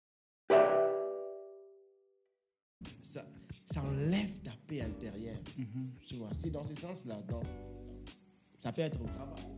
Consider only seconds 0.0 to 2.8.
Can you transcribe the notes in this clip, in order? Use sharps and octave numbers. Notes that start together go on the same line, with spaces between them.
G4 B4 D5 E5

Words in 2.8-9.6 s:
ça, ça enlève ta paix intérieure. Tu vois, c'est dans ce sens-là. Dans, ça peut être au travail.